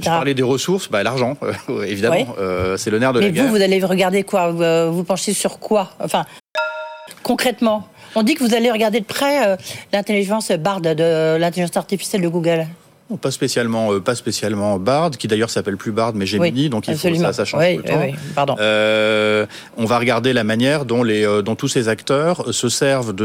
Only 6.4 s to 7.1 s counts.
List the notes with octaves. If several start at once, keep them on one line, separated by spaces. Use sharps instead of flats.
D#5 A#5 F6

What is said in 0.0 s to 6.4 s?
Je parlais des ressources, bah, l'argent, euh, évidemment, Oui. euh, c'est le nerf de Mais la vous, guerre. vous allez regarder quoi vous, euh, vous penchez sur quoi Enfin,